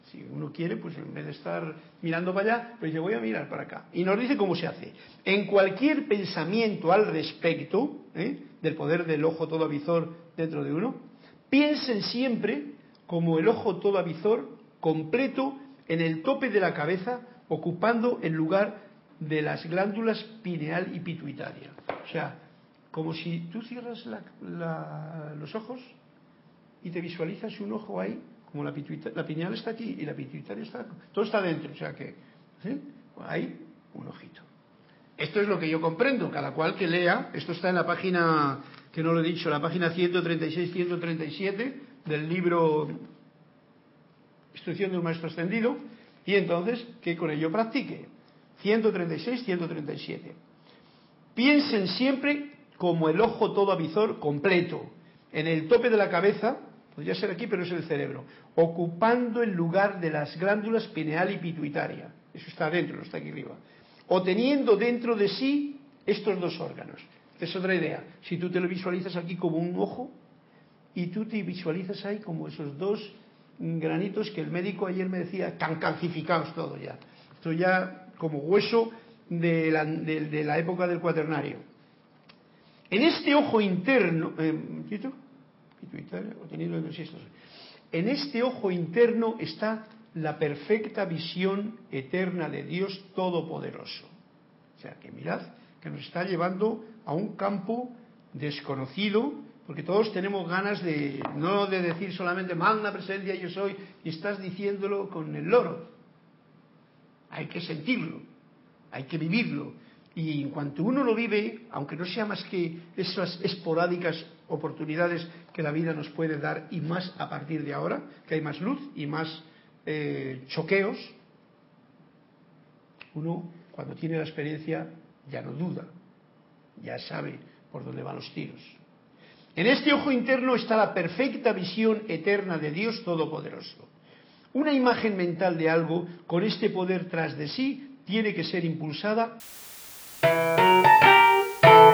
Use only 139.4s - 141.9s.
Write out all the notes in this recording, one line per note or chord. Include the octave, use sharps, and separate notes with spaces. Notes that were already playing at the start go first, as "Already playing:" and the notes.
E3
F#3 A#4
A5 A#5
G4 A4 A#4
E3 A4